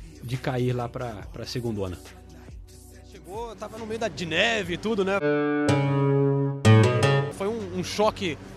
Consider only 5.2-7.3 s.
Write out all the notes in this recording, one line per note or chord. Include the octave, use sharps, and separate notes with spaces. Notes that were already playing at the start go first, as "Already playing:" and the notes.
Already playing: D3
C#3
A2
B2
C#3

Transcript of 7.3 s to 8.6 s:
Foi um, um choque